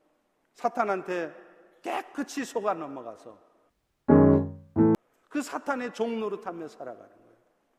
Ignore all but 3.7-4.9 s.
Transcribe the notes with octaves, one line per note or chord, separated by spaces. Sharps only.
F#2 D#3 G#3 C#4
A2 E3 A3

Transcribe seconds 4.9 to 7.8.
그 사탄의 종 노릇하며 살아가는 거예요.